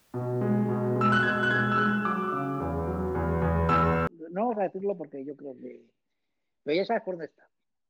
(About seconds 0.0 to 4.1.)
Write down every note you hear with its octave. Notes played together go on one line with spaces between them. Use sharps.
B2
G#3
B2
G#3
E6
F#6
B2 G#6
F#6
G#3 G#6
E6
G#3 F#6
F#3 D6
C#3
E2
F#3
E2
E2
E2 E6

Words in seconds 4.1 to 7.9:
No vamos a decirlo porque yo creo que. Pero ya sabes por dónde está.